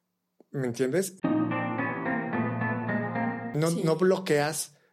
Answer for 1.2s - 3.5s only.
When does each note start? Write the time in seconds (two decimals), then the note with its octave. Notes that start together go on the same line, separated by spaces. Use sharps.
1.24 A#2 F3 C#4 D#4
1.51 C4 D4
1.78 C3 E3 B3 C#4
2.06 A#3 C4
2.33 A#2 F3 A3 B3
2.61 A3 B3
2.88 A#2 F3 G#3
3.15 A#3 C4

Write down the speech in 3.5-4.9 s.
No, no bloqueas,